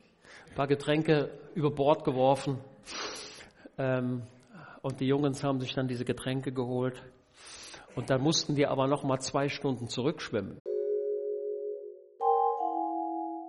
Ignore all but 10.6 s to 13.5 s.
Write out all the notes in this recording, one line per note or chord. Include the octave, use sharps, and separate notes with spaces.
F#4 G#4 B4 C#5
A#4 B4 C#5 G5 G#5 C6
E4 F5 F#5 G#5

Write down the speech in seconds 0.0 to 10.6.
ein paar Getränke über Bord geworfen. Ähm, und die Jungs haben sich dann diese Getränke geholt. Und dann mussten die aber noch mal zwei Stunden zurückschwimmen.